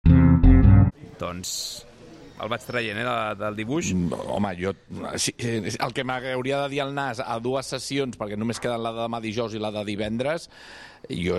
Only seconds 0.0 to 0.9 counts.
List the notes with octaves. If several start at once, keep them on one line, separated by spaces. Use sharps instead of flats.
E2 C3
F1 C3
A#1 G2 C#3